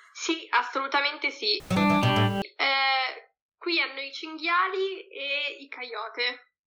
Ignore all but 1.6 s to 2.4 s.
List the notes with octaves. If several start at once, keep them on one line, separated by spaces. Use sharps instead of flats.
F#3
E3 D4
E3
B2 G3
A2